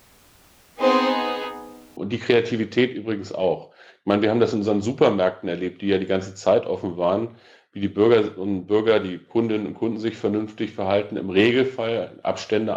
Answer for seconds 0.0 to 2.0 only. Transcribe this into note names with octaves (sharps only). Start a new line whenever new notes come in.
B3 C4 D#4 G#4 C5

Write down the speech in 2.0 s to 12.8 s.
Und die Kreativität übrigens auch. Ich meine, wir haben das in unseren Supermärkten erlebt, die ja die ganze Zeit offen waren, wie die Bürger und Bürger, die Kundinnen und Kunden sich vernünftig verhalten, im Regelfall Abstände